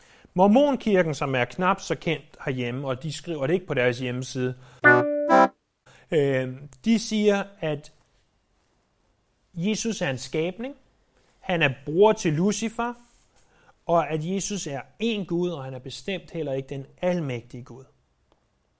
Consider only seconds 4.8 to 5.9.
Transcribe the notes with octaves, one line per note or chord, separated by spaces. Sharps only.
B2 D4
G3 C4 E4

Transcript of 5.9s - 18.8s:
øh, de siger, at Jesus er en skabning, han er bror til Lucifer, og at Jesus er en Gud, og han er bestemt heller ikke den almægtige Gud.